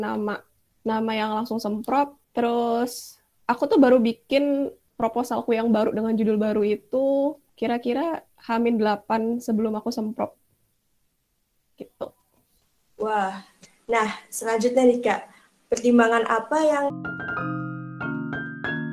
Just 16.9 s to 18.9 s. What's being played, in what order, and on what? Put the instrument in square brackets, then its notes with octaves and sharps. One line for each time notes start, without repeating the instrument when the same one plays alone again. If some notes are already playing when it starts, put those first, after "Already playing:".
Already playing: [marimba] C3 F3 C4 D#4
[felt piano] F6
G6
F6
[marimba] C3 F3 C4 D#4 [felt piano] D#6
[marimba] D#3 A#3 C#4 F4 [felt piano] F6
[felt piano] G6
[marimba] D#3 A#3 C#4 F4 [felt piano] G#6